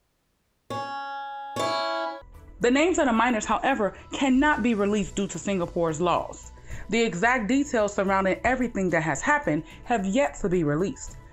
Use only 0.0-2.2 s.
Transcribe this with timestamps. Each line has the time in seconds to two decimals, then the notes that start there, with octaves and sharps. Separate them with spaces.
0.70 C#4
1.56 C#4 E4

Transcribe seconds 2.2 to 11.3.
The names of the minors, however, cannot be released due to Singapore's laws. The exact details surrounding everything that has happened have yet to be released.